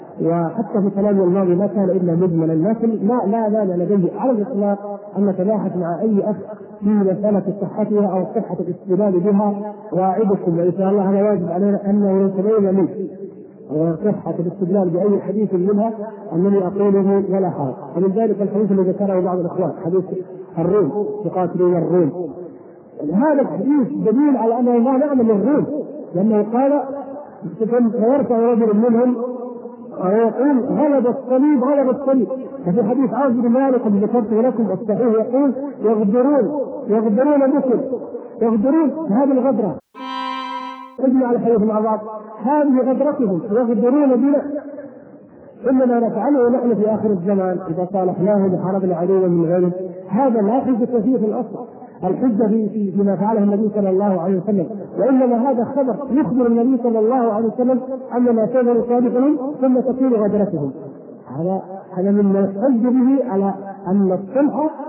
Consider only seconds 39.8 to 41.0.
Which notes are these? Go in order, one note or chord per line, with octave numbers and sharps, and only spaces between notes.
C4 B5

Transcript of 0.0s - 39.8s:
وحتى في كلامي الماضي ما كان إلا مجملا لكن ما لا مانع لدي على الإطلاق أن نتباحث مع أي أخ في مسألة صحتها أو صحة الاستدلال بها. وأعدكم وإن شاء الله هذا واجب علينا أنه يتبين منه وصحة الاستدلال بأي حديث منها أنني أقوله ولا حرج. ومن ذلك الحديث الذي ذكره بعض الإخوان حديث الروم يقاتلون الروم. هذا الحديث دليل على أنه ما نعلم الروم. لأنه قال فيرفع رجل منهم ويقول غلب الصليب غلب الصليب. وفي حديث عوف بن مالك الذي ذكرته لكم الصحيح يقول يغدرون يغدرون بكم يغدرون هذه الغدرة.